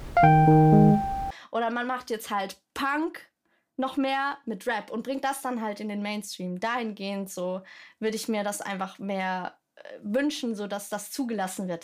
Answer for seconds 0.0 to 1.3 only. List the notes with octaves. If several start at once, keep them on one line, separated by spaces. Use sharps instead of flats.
F5
D#3 G5
D#3
G#3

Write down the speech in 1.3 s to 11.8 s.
Oder man macht jetzt halt Punk noch mehr mit Rap und bringt das dann halt in den Mainstream. Dahingehend, so, würde ich mir das einfach mehr wünschen, so dass das zugelassen wird.